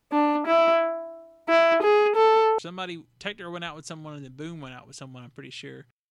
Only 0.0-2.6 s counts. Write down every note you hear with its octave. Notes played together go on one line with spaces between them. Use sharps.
D4
E4
E4
G#4
A4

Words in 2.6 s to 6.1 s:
Somebody Tector went out with someone, and then Boone went out with someone. I'm pretty sure.